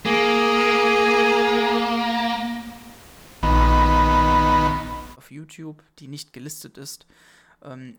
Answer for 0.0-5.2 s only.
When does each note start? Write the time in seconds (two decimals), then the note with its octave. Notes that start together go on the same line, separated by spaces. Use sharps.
0.06 A#3 G#4
3.43 A#1 D#3 B3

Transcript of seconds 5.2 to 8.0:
auf YouTube, die nicht gelistet ist, ähm,